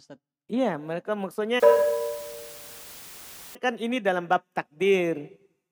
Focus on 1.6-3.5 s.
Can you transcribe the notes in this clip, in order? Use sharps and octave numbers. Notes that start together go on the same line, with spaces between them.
A#4 D5 B5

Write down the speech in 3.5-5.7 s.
kan ini dalam bab takdir.